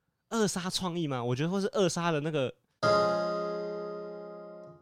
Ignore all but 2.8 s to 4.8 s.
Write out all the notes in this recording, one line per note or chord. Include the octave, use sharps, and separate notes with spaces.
F3 G#3 C#4 F4 G#4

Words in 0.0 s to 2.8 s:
扼杀创意吗？我觉得会是扼杀了那个